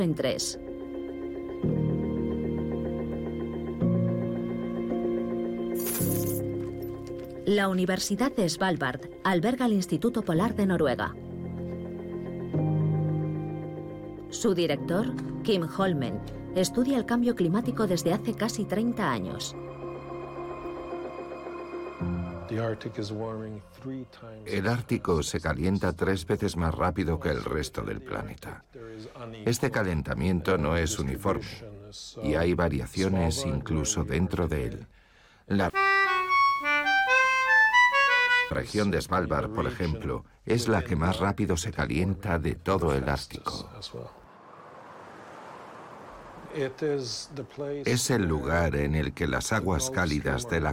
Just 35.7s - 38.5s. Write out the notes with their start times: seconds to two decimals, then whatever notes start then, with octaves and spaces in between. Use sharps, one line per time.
35.75 G4
36.06 F#4
36.29 C#6
36.63 D4
36.85 G5
37.08 C5
37.48 A5
37.73 B5
37.93 C#5
38.09 B4
38.28 B4